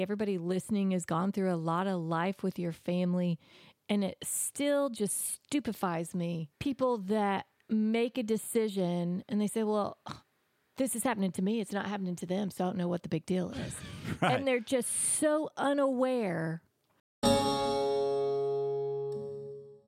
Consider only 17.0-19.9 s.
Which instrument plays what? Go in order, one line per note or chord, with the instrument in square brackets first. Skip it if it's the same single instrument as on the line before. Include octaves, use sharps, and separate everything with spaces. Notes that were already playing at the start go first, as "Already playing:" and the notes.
[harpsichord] C#3 C#5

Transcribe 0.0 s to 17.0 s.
Everybody listening has gone through a lot of life with your family, and it still just stupefies me. People that make a decision and they say, "Well." This is happening to me. It's not happening to them, so I don't know what the big deal is. Right. And they're just so unaware